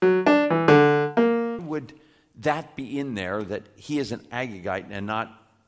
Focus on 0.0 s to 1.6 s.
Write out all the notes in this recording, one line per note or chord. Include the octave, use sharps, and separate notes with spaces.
F#3
D4
E3
D3
A#3